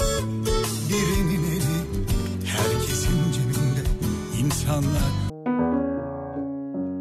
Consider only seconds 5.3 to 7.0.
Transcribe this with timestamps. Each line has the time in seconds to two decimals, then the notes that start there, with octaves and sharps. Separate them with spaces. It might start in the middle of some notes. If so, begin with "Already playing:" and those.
Already playing: D#3
5.46 B3
5.59 E2
5.72 C#4
5.97 C#3
6.36 C#3
6.74 F#2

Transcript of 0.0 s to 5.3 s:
Birinin eli herkesin cebinde. İnsanlar